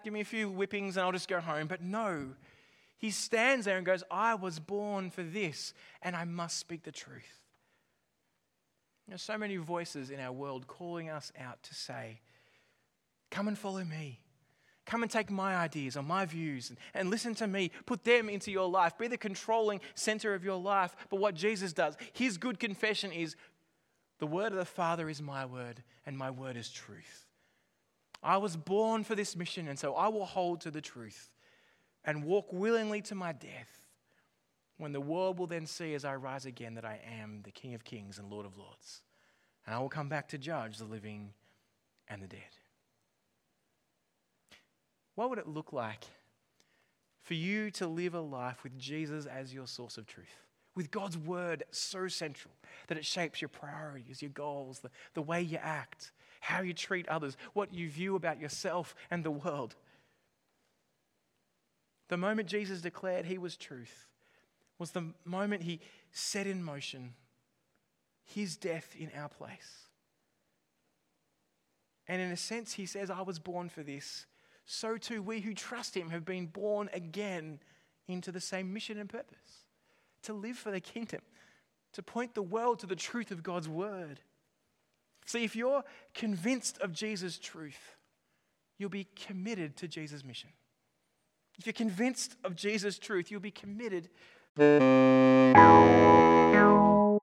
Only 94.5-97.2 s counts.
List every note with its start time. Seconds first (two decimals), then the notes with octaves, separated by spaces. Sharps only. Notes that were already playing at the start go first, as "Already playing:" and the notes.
94.59 D3
94.79 C3
95.55 E2 G#2 G#5 B5
96.53 G#3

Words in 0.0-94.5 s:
Give me a few whippings and I'll just go home. But no, he stands there and goes, I was born for this and I must speak the truth. There's so many voices in our world calling us out to say, Come and follow me. Come and take my ideas or my views and, and listen to me. Put them into your life. Be the controlling center of your life. But what Jesus does, his good confession is the word of the Father is my word, and my word is truth. I was born for this mission, and so I will hold to the truth and walk willingly to my death when the world will then see as I rise again that I am the King of kings and Lord of lords. And I will come back to judge the living and the dead. What would it look like for you to live a life with Jesus as your source of truth? with God's word so central that it shapes your priorities, your goals, the, the way you act, how you treat others, what you view about yourself and the world. The moment Jesus declared he was truth was the moment he set in motion his death in our place. And in a sense, he says, I was born for this. So too, we who trust him have been born again into the same mission and purpose to live for the kingdom, to point the world to the truth of God's word. See, if you're convinced of Jesus' truth, you'll be committed to Jesus' mission. If you're convinced of Jesus' truth, you'll be committed